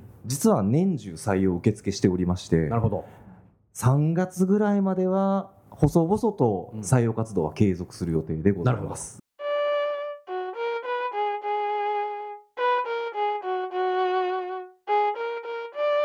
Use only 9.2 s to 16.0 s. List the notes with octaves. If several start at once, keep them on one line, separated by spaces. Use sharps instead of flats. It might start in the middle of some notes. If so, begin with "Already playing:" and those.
D5
F#4
A#4
B4
G#4
G#4
B4
A#4
G#4
F#4
F#4
G#4
A#4
A#4
D5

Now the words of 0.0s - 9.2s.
実は年中採用受付しておりまして、なるほど。3月ぐらいまでは、細々と採用活動は継続する予定でございます。